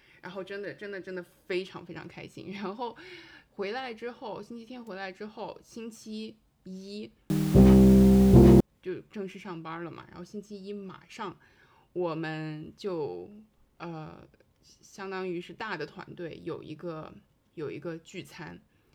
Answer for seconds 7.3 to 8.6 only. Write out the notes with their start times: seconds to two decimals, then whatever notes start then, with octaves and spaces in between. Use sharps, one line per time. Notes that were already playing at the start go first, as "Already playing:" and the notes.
Already playing: D#3 G3
7.54 C2 C3 G3
8.33 C2 C3 G3 A#3 F4